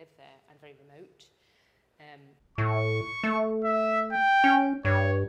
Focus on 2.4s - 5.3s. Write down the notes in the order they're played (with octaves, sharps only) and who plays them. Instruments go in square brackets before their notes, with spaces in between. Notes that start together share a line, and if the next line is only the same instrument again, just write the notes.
[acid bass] A2 [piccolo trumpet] C#6
[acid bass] A3
[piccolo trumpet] E5
G5
[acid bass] C#4
[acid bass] G2 [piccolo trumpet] C#5